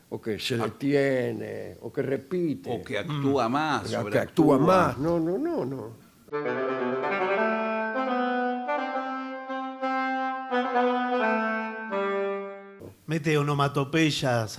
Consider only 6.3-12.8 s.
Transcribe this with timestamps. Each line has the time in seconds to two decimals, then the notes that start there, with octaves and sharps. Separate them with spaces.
6.32 D3
6.44 B2
6.55 C3
6.67 C3
6.78 B2
6.90 C3
7.01 D3
7.10 G3
7.19 F#3
7.28 G3
7.37 A3
7.95 C4
8.07 B3
8.67 D4
8.77 C4
8.93 C4
9.46 C4
9.81 C4
10.51 B3
10.62 C4
10.73 B3
11.11 B3
11.20 A3
11.90 G3